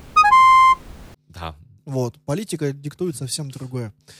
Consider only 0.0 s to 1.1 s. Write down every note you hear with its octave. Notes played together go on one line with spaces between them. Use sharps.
D#6
G#5
C6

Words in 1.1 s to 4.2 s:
Да. Вот, политика диктует совсем другое.